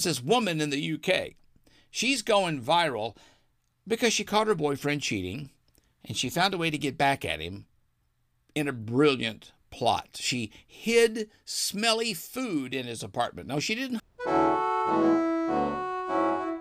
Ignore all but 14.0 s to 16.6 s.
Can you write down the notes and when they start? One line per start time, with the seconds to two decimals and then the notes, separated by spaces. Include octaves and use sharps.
14.19 B4
14.25 E2 D3 F#3 C#4 E4 F#4 A4
14.86 A2 E3 G#3 B3 F#4
15.01 E4
15.47 D2 D3 F#3 B3 F#4
16.08 G#2 F#3 C#4 E4
16.39 E4